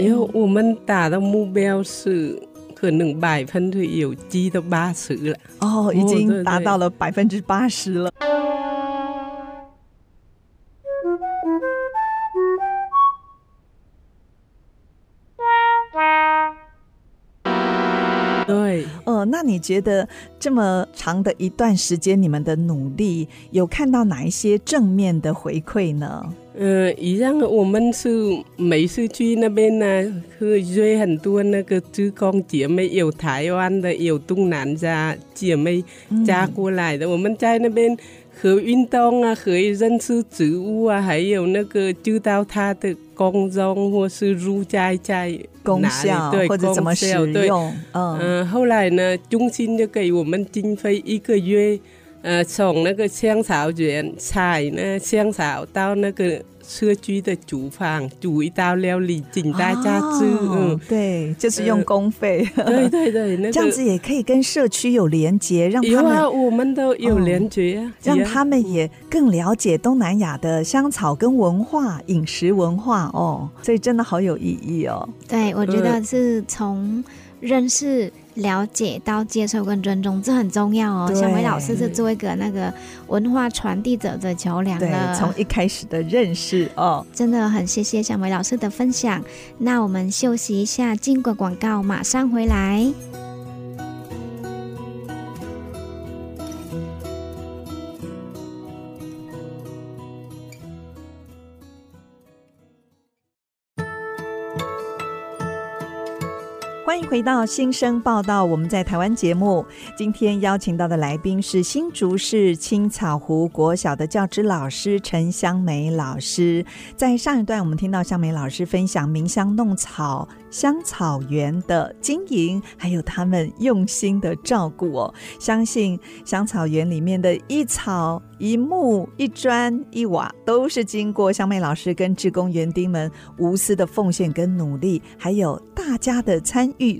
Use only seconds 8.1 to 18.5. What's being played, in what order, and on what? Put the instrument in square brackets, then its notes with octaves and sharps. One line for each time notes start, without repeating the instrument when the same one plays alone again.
[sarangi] C#4 [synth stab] D4
[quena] C#5
F4
F#5
E4
C5
A5
F#4
G5
C#6
[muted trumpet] A#4
D#4
[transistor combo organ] F#3 A#3 B3 E4 F4 G4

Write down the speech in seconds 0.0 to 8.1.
因为我们打的目标是。可能百分之有机的八十了哦，已经达到了百分之八十了。